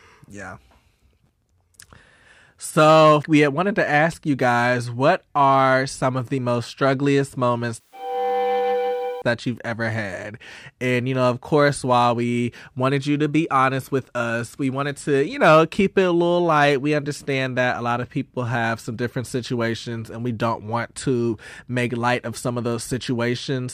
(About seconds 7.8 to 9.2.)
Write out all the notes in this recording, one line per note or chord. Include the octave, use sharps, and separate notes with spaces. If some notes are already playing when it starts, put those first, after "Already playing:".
B4 G5